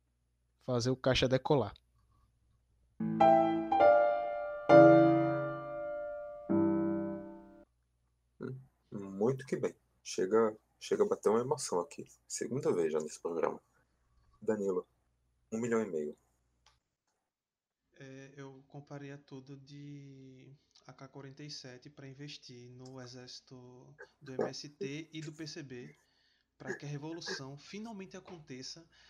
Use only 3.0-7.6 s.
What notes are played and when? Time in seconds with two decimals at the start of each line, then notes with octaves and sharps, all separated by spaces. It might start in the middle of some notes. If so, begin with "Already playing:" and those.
Already playing: A2 E3
3.20 E5 G5
3.71 G5
3.80 D5 F5
4.69 E2 C#3 E3 D5 F5
6.49 G2 E3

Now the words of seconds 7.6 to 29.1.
Muito que bem. Chega, chega a bater uma emoção aqui. Segunda vez já nesse programa. Danilo, um milhão e meio. É, eu compraria tudo de AK-47 para investir no exército do MST e do PCB para que a revolução finalmente aconteça